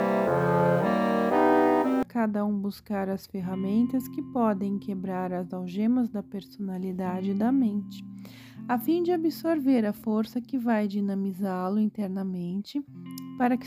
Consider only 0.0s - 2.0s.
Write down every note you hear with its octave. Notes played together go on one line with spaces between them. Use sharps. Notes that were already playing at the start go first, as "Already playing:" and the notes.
Already playing: C3 E3 G3 A#3
F2 C#3 F3
F#2 D#3 G3 A#3
G2 E3 G3 B3 D#4
B2 G3 C4